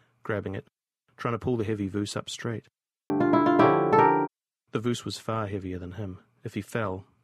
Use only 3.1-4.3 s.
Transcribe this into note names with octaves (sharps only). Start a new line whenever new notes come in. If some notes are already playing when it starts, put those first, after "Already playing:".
Already playing: G2 D3 A3 G4
F4
E4
F4
D3 F3 C#4 E4 G4
A4
G4 A#4